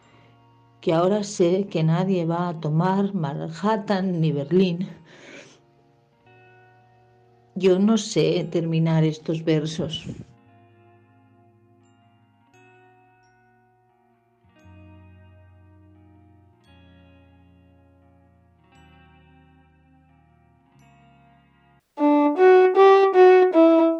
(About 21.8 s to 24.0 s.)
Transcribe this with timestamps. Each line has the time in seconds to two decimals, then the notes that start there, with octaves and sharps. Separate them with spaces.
21.99 D4
22.38 F#4
22.76 G4
23.15 F#4
23.54 E4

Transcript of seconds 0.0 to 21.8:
que ahora sé que nadie va a tomar Manhattan ni Berlín, yo no sé terminar estos versos.